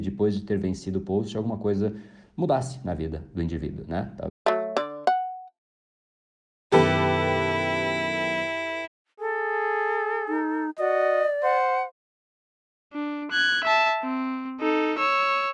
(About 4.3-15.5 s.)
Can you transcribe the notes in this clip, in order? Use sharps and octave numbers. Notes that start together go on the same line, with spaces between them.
F#3 A3
D3 D5
F#5
F#2 B2 D#3 E4 G4 A4 B4
G#4 A4
D#4
F#4 D5 D#5
C5 F#5
D4
F#6 G#6
E5 A5
C4
D#4 A4
C#5 E6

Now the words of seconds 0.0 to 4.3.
depois de ter vencido o post alguma coisa mudasse na vida do indivíduo, né?